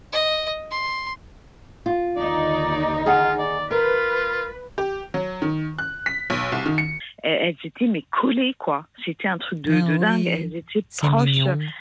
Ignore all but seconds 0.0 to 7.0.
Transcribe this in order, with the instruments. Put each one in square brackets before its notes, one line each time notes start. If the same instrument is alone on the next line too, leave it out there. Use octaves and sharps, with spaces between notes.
[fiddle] D#5
C6
[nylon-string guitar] F4
[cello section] D#2 D3 D#4 [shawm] D5
[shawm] F4 [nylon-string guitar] G#4 F#5 G#5
[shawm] D5
[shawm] F4 [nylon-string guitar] A#4 [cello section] B4
[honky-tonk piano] G4
F#3
D#3
F#6
B6
B1
C2
D#3
C#7